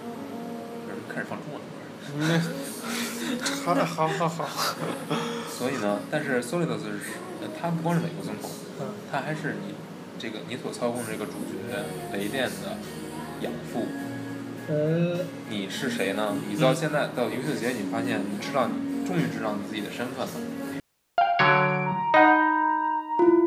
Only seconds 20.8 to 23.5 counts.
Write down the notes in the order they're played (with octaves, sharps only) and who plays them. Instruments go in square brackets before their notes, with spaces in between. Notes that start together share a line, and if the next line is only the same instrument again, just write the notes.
[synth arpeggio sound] F5 G5
[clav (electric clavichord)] D3 F#3 C#5 [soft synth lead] D7
[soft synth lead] A#5
[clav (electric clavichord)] D#4 [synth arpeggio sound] D#5 F#5 [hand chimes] B5 G6
[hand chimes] E4 F4